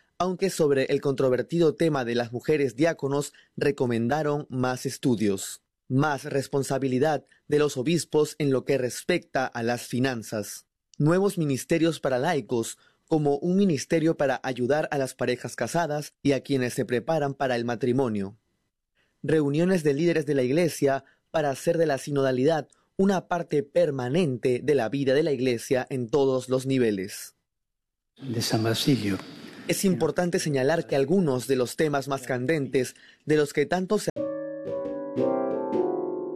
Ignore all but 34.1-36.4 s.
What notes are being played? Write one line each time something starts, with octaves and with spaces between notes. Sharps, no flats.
D#4 C#5 D5
G4 B4 C#5
D4 B4
C4 E4 G4 A#4 C5 C#5
A4
D#4 F4 F#4 G#4 B4